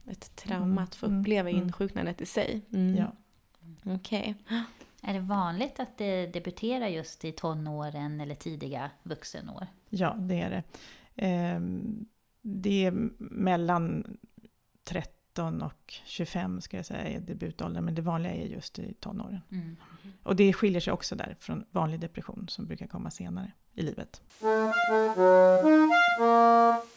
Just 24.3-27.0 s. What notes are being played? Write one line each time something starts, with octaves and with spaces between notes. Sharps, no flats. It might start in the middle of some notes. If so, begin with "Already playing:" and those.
A3
F5
A3
F#3
D#4
F5
A#3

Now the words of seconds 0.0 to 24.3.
Ett trauma att få mm. uppleva mm. insjuknandet i sig. Mm. Ja. Okej. Okay. Är det vanligt att det debuterar just i tonåren eller tidiga vuxenår? Ja, det är det. Ehm, det är mellan 30 19 och 25 ska jag säga är debutåldern, men det vanliga är just i tonåren. Mm. Och det skiljer sig också där från vanlig depression som brukar komma senare i livet.